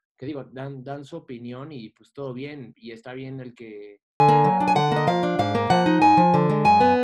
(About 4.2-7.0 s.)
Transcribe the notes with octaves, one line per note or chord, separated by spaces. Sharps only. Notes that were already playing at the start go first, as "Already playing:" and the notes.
Already playing: D3 G#5
A#3
F#3
D4
G#5
D3 F#5
A#3 D#5
F3 F5
D4
G#2 F5
A#3
F3 F#5
D#4
F#2 G#5
F3
D3
G#3
F#2 G#5
B3